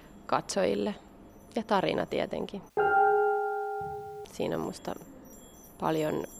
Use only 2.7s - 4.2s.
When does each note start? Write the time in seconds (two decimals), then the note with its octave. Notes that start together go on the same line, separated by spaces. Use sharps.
2.77 G#4 G5 F6